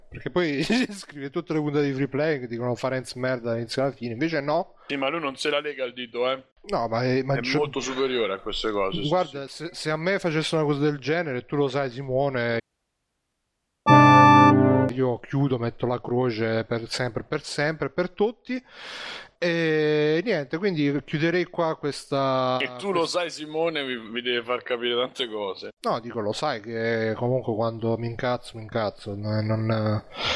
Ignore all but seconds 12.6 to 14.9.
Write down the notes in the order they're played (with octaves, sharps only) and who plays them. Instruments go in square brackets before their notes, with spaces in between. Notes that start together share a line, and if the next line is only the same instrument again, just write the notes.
[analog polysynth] G#2 C3 D4 [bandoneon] A5 D6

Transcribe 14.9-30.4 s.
io chiudo, metto la croce per sempre, per sempre, per tutti. E niente, quindi chiuderei qua questa... E tu lo sai, Simone, mi, mi deve far capire tante cose. No, dico, lo sai che comunque quando mi incazzo, mi incazzo, non, non-